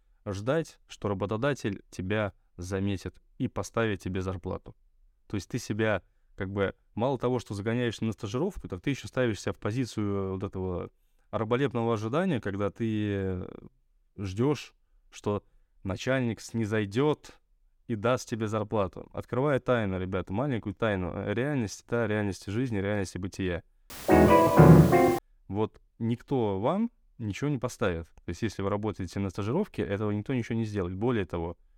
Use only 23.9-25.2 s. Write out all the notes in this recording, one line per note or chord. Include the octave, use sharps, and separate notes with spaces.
E2 E3 G#3 D#4 F#4 C#5
E4 B4 C5 D5
B1 E2 D3 D#3 F3 F#3
C4 F4 F#4